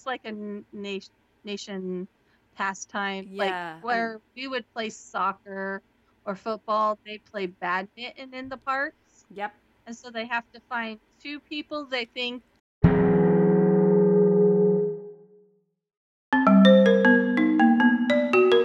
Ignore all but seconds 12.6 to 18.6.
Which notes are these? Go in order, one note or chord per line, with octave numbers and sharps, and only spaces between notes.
E3 F#3 C4 G#4
C4
G3
C5
A#4
B3
D#4
A#3
B3
D5
F#4
A#4